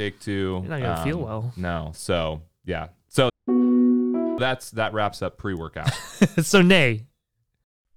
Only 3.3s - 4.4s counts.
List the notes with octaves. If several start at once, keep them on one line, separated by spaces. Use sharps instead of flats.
B3 F#4
E4